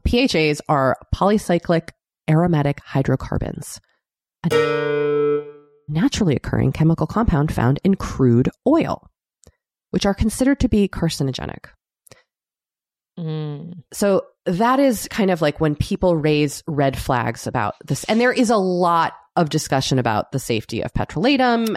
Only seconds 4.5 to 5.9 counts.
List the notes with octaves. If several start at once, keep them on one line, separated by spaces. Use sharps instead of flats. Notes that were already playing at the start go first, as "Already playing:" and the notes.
D3 A#4